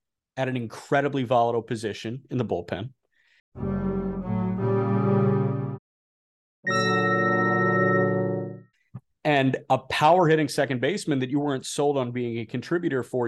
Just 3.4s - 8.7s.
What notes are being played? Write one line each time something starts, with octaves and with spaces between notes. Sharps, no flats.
F#1 G3
A2 F#3
A#2 C#3 G3
A#2 D3 F#3 E6 A#6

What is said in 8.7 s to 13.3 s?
and a power hitting second baseman that you weren't sold on being a contributor for